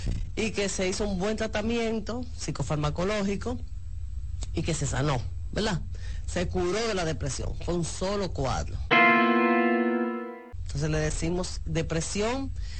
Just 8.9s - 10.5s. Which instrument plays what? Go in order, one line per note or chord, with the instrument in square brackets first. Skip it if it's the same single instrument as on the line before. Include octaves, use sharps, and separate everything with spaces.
[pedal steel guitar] A#3 B3 E4 F4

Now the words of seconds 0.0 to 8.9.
y que se hizo un buen tratamiento psicofarmacológico y que se sanó, ¿verdad? Se curó de la depresión con solo cuadro.